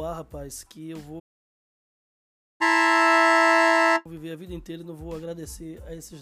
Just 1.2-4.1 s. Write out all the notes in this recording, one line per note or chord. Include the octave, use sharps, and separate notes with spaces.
E4 E5 A5 A#5 C6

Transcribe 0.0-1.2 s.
ar, rapaz, que eu vou